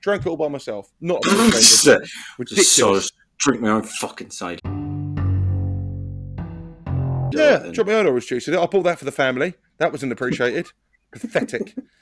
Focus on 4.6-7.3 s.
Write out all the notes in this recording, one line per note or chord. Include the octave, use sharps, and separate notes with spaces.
G2 D3
F#1
E3
F1